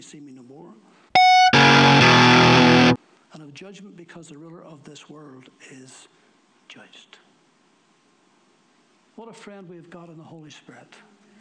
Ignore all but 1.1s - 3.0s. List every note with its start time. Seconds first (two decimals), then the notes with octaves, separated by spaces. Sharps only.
1.16 F#5
1.54 C#3 A#3
2.00 E2 B2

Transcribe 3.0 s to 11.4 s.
and of judgment because the ruler of this world is judged. What a friend we have got in the Holy Spirit.